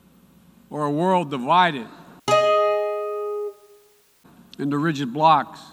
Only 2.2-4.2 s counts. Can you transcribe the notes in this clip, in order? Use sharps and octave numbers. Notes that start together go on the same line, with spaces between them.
G#4 D#5